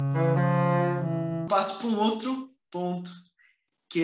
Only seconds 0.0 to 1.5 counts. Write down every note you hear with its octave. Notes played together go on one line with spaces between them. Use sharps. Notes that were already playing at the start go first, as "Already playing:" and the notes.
Already playing: C#3
E3
F3
E3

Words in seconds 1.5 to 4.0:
passo para um outro ponto, que